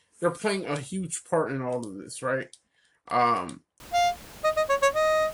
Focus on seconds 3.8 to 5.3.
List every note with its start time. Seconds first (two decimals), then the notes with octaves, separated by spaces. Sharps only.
3.93 F5
4.44 D#5
4.57 D#5
4.69 C#5
4.82 C#5
4.95 D#5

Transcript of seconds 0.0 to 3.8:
they're playing a huge part in all of this, right? Um,